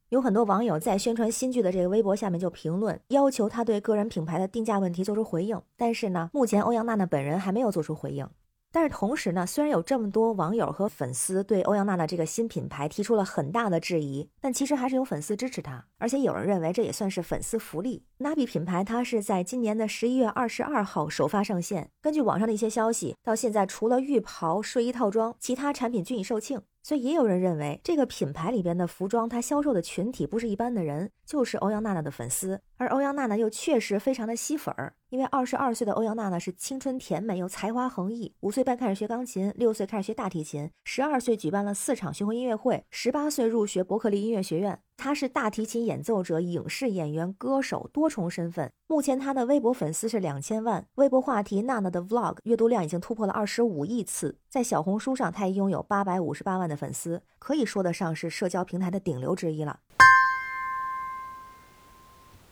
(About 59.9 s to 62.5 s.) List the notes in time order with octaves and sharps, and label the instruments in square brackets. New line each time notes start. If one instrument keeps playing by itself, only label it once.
[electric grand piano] C6 G6 A6